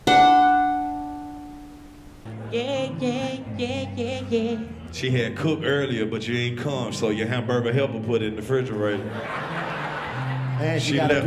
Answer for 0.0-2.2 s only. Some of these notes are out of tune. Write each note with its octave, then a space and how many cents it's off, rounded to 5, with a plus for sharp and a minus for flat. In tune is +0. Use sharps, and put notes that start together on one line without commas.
D4 +0 F#5 +0 C6 -40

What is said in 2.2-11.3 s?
Yeah, yeah, yeah, yeah, yeah. She had cooked earlier, but you ain't come, so your hamburger helper put it in the refrigerator. And she, She got left.